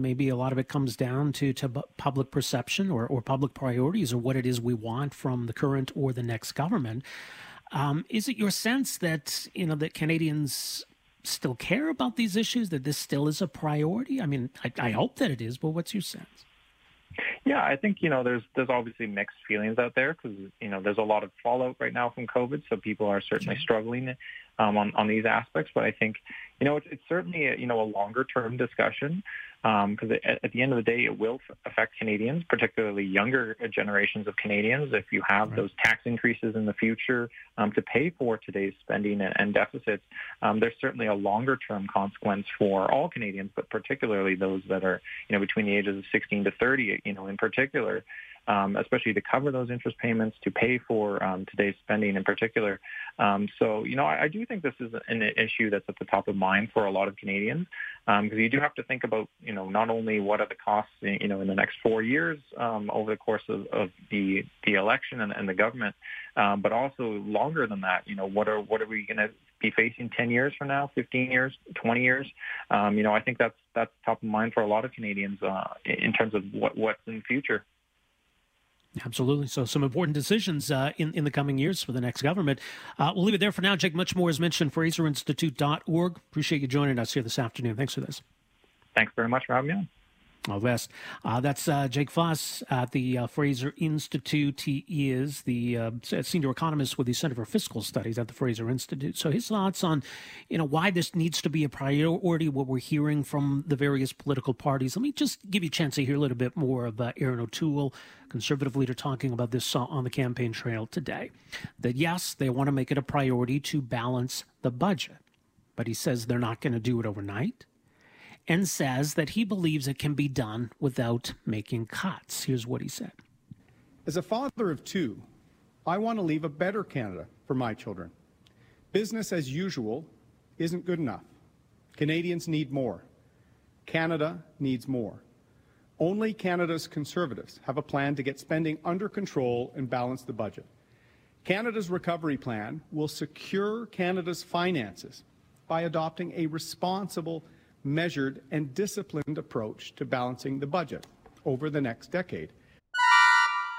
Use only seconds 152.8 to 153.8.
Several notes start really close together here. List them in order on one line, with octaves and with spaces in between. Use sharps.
F#6 B5 A#5 F6 D6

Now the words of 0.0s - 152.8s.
maybe a lot of it comes down to to public perception or or public priorities or what it is we want from the current or the next government. Um, is it your sense that you know that Canadians still care about these issues? That this still is a priority? I mean, I, I hope that it is, but what's your sense? Yeah, I think you know there's there's obviously mixed feelings out there because you know there's a lot of fallout right now from COVID, so people are certainly sure. struggling um, on on these aspects. But I think you know it's, it's certainly a, you know a longer term discussion because um, at, at, the end of the day, it will affect Canadians, particularly younger generations of Canadians. If you have right. those tax increases in the future um, to pay for today's spending and, and deficits, um, there's certainly a longer-term consequence for all Canadians, but particularly those that are, you know, between the ages of 16 to 30, you know, in particular um, especially to cover those interest payments, to pay for um, today's spending in particular. Um, so, you know, I, I, do think this is an issue that's at the top of mind for a lot of Canadians because um, you do have to think about, you know, not only what are the costs, you know, in the next four years um, over the course of, of the the election and, and the government, um, but also longer than that. You know, what are what are we going to be facing 10 years from now, 15 years, 20 years. Um, you know, I think that's that's top of mind for a lot of Canadians uh, in terms of what what's in the future. Absolutely. So, some important decisions uh, in, in the coming years for the next government. Uh, we'll leave it there for now. Jake, much more is mentioned, FraserInstitute.org. Appreciate you joining us here this afternoon. Thanks for this. Thanks very much for having me on. The best. Uh, that's uh, Jake Fuss at the uh, Fraser Institute. He is the uh, senior economist with the Center for Fiscal Studies at the Fraser Institute. So his thoughts on, you know, why this needs to be a priority, what we're hearing from the various political parties. Let me just give you a chance to hear a little bit more of uh, Erin O'Toole, conservative leader, talking about this on the campaign trail today. That yes, they want to make it a priority to balance the budget, but he says they're not going to do it overnight and says that he believes it can be done without making cuts. Here's what he said As a father of two, I want to leave a better Canada for my children. Business as usual isn't good enough. Canadians need more. Canada needs more. Only Canada's Conservatives have a plan to get spending under control and balance the budget. Canada's recovery plan will secure Canada's finances by adopting a responsible measured, and disciplined approach to balancing the budget over the next decade.